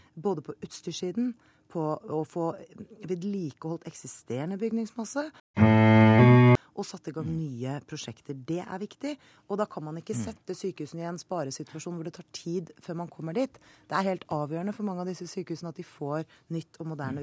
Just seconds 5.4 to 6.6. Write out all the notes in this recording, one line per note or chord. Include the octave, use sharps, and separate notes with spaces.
A2
B2